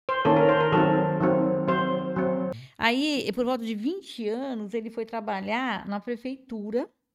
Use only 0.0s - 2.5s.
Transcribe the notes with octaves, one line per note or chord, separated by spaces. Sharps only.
C5
D#3 A#3 C#4 A4
A#4
C5
A#4
D#3 F#3 C4 A4
D#3 F#3 C4
F#3 C4 C5
F#3 C4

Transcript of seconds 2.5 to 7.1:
Aí, por volta de 20 anos, ele foi trabalhar na prefeitura,